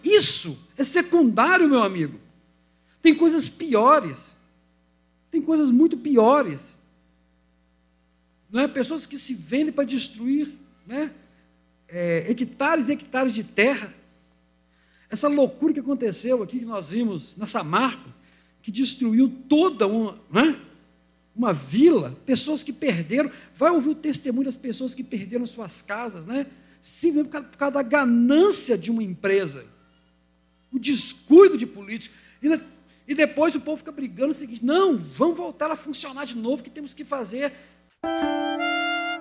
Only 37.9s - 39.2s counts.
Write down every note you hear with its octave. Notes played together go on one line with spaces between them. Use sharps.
E4 G5
D4
F5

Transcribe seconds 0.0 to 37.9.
Isso é secundário, meu amigo. Tem coisas piores. Tem coisas muito piores. Não é? Pessoas que se vendem para destruir né? É, hectares e hectares de terra. Essa loucura que aconteceu aqui, que nós vimos nessa marca, que destruiu toda uma, né? uma vila, pessoas que perderam. Vai ouvir o testemunho das pessoas que perderam suas casas, né? Simplesmente por causa da ganância de uma empresa, o descuido de políticos. E, e depois o povo fica brigando o seguinte: não, vamos voltar a funcionar de novo, que temos que fazer